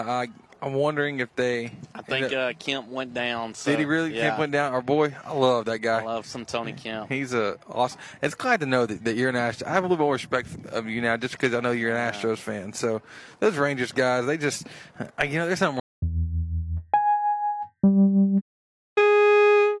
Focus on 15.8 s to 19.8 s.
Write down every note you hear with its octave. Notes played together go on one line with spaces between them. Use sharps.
E2
G#5
G3
G#4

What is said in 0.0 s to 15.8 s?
I, I'm wondering if they. I think uh, Kemp went down. So, did he really? Yeah. Kemp went down. Our boy, I love that guy. I love some Tony Kemp. He's a awesome. It's glad to know that, that you're an Astros. I have a little more respect of you now, just because I know you're an Astros fan. So those Rangers guys, they just, uh, you know, there's something